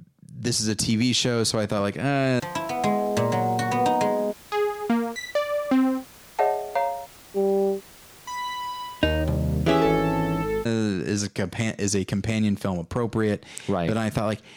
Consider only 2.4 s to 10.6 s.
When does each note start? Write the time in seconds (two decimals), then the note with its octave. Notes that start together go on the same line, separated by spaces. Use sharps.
2.42 F3
2.55 E4
2.69 B3
2.84 G#3
3.17 A#2
3.32 F#3
3.59 F#4
3.71 B3
3.86 D#4
4.01 G#3
4.52 G#4
4.90 A#3
5.16 B6
5.35 D5
5.71 C4
6.39 G#4 C#5 D#5 E5 F#5 A5
6.75 C#5 F5 A#5
7.35 G3
8.27 B5
9.03 D#2 D#4
9.28 C2
9.66 E3 C#4 G4 G#4 E5
9.81 G#1 A4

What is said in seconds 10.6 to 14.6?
is a compa- is a companion film appropriate? Right. But I thought like,